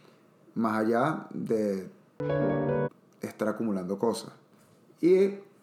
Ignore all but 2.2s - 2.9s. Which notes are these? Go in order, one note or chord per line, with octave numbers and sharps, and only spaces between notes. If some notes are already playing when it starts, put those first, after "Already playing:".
Already playing: D3 B4
C#5
G3 A#3 D4
C#5
D3 B4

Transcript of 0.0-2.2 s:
más allá de